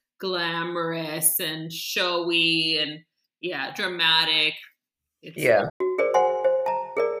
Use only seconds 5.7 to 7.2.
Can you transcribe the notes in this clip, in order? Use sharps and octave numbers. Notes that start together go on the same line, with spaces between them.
F#4
G#4 A#4 C5 D5
C5 F#5 G#5 C6
C5
A5 A#5
G#4 A#4 D5